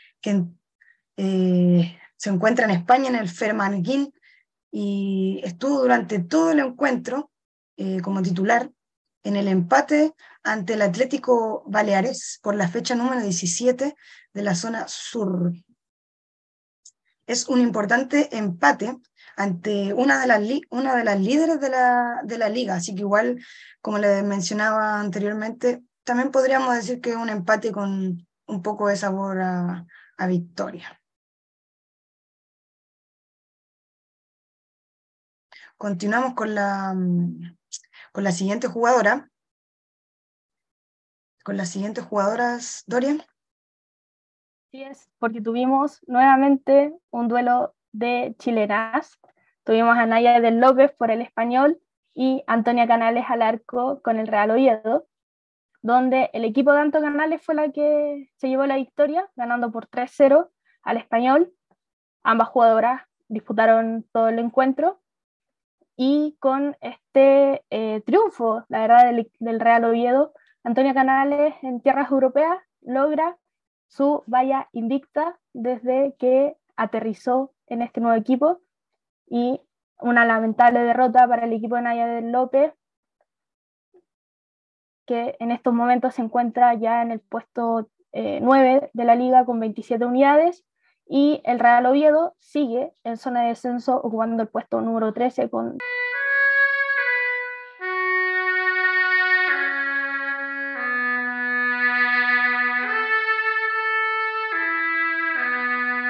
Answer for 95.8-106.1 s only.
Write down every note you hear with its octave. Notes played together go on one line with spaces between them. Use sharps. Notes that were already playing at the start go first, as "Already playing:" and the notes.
Already playing: B4
C#5
B4
F#4
C#4
C#4
B3
B3
A4
A4
E4
B3